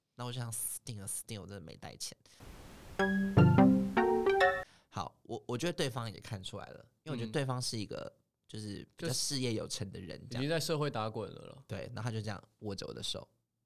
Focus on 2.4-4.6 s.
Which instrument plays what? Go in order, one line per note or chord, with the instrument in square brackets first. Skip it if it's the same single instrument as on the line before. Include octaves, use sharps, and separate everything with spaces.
[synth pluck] G3 G#6
G2 B2 D3 F3 A5 F6
G3 C4
A#3 F#4 A4 G5 A#5
G4 G5
C#5 F#5 E6 A6 A#6